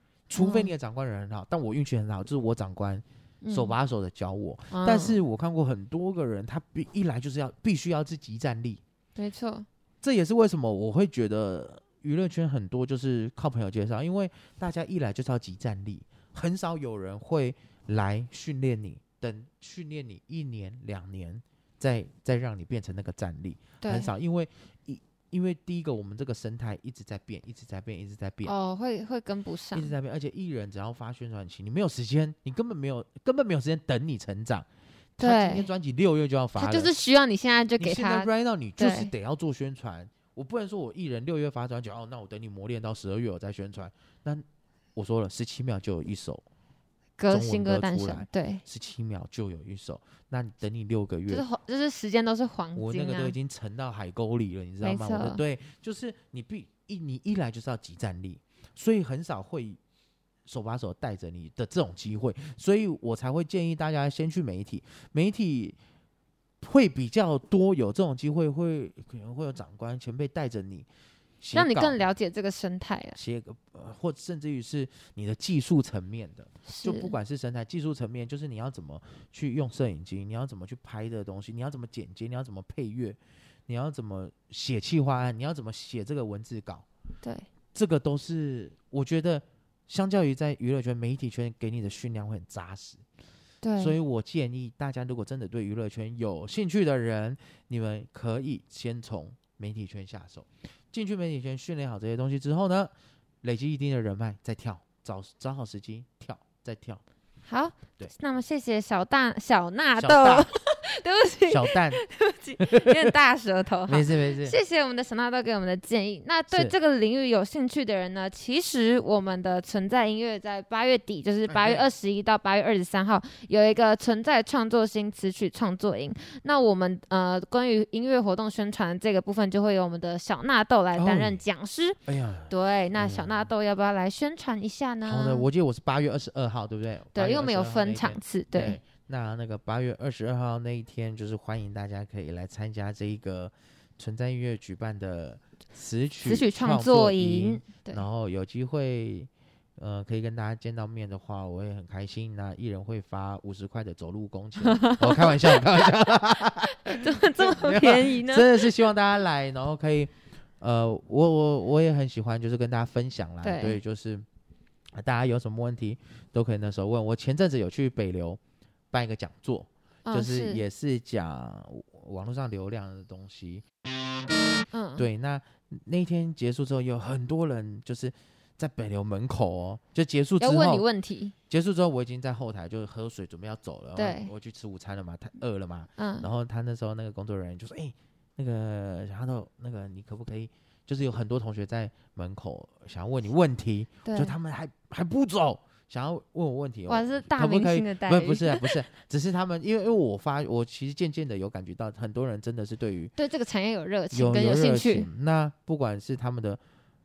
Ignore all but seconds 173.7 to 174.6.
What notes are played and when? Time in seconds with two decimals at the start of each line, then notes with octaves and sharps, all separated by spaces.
173.86 C3
174.30 D#2 F#3 A3 D#4 A#4 D5